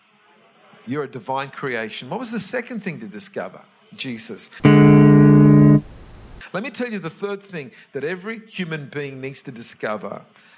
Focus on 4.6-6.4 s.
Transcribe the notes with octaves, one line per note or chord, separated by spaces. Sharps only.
D3 G#3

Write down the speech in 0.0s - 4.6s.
You're a divine creation. What was the second thing to discover? Jesus.